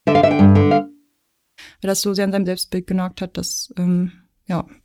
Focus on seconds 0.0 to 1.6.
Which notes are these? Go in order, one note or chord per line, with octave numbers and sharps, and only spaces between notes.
D3 E5
F5
D3 E5
G5
G2
D3
F5